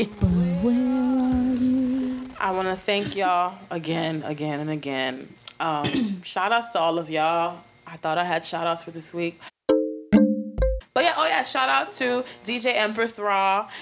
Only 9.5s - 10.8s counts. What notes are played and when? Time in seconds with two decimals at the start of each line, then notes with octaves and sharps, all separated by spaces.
9.69 D#4 A4 C5
10.13 G#3 A3 D4 C5
10.58 G#1 C5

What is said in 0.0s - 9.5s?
but where are you? I want to thank y'all again, again, and again. Um, shout outs to all of y'all. I thought I had shout outs for this week.